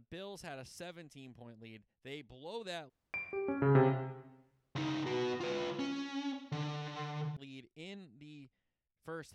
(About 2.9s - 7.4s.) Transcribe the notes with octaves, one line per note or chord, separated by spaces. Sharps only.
D7
G4
C#4
C#3
C3
C#2 D#4
B3 F#4
F4 B4
C#4
D3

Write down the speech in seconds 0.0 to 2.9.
Bills had a 17 point lead. They blow that